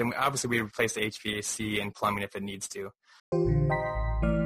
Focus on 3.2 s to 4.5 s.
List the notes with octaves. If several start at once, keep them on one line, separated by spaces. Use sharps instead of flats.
E3 F4 G4 C5
A#1 A#2 D3
D#5 G5 A#5 C6 B6
A1
E3 A3 D5 F6